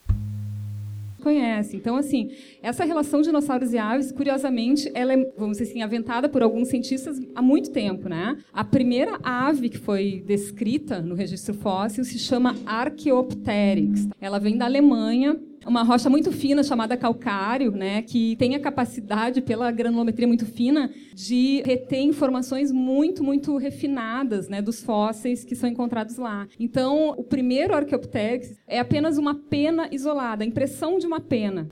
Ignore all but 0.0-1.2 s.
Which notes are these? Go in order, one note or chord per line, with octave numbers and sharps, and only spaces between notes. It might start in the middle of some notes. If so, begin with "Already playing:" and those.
G#2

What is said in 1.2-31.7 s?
conhece. Então, assim, essa relação de dinossauros e aves, curiosamente, ela é, vamos dizer assim, aventada por alguns cientistas há muito tempo. Né? A primeira ave que foi descrita no registro fóssil se chama Archaeopteryx. Ela vem da Alemanha, uma rocha muito fina chamada calcário, né, que tem a capacidade, pela granulometria muito fina, de reter informações muito, muito refinadas né, dos fósseis que são encontrados lá. Então, o primeiro Archaeopteryx é apenas uma pena isolada, a impressão de uma pena.